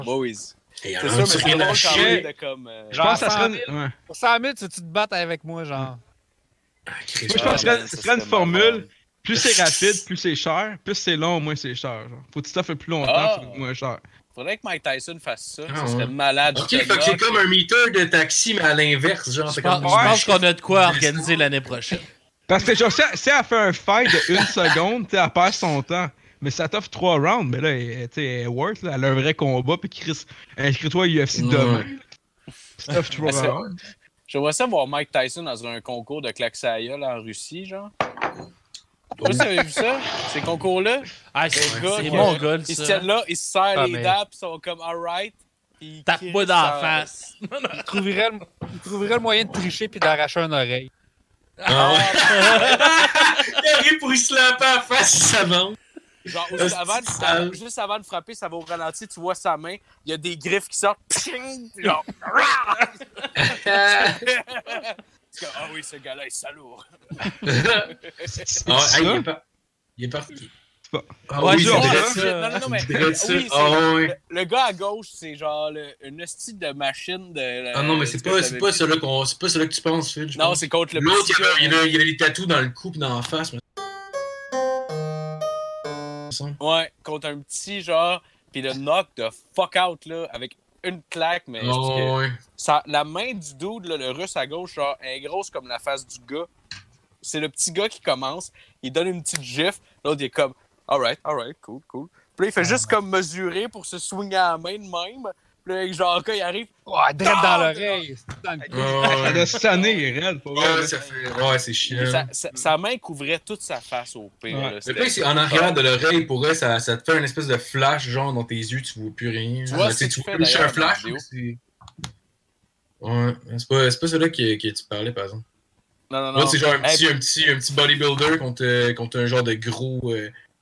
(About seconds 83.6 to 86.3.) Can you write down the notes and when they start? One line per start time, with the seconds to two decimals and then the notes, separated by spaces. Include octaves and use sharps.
83.77 G4
84.14 C#5
84.52 C4
84.89 D#3
85.41 D#5
85.85 D3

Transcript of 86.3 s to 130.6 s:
semble. Ouais, contre un petit genre, puis le knock de fuck out là, avec une claque, mais Oh, ouais. ça, la main du dude, là, le russe à gauche, genre, elle est grosse comme la face du gars. C'est le petit gars qui commence, il donne une petite gifle, l'autre il est comme, alright, alright, cool, cool. Puis là, il fait juste comme mesurer pour se swinger à la main de même. Puis là, genre, quand il arrive, direct Ah, dans l'oreille. dans le. Oh, Elle a sonné, elle, pour vrai. Ouais, là. ça fait. Ouais, c'est chiant. sa, sa- sa main couvrait toute sa face au pire. Ouais. là, c'est en arrière de l'oreille, pour eux, ça, ça te fait une espèce de flash, genre, dans tes yeux, tu vois plus rien. Tu vois tu un flash. Ouais, c'est pas, c'est pas celui-là que, que tu parlais, par exemple. Non, non, non. L'autre, c'est genre un Hey, petit, un, petit, un petit bodybuilder contre, euh, contre un genre de gros. euh,